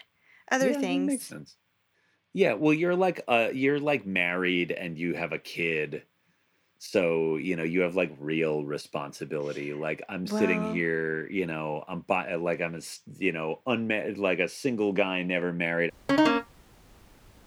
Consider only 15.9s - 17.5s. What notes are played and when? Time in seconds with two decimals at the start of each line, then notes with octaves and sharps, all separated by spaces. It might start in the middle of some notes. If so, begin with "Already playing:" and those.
16.09 C#4
16.18 D#4
16.25 A#3 C#4